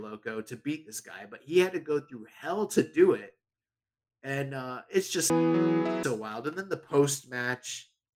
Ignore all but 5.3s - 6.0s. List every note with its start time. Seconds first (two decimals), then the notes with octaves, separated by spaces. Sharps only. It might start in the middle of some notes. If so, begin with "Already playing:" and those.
Already playing: E3 B3 G#4
5.54 F#3
5.85 E4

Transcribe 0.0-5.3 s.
loco to beat this guy, but he had to go through hell to do it. And uh it's just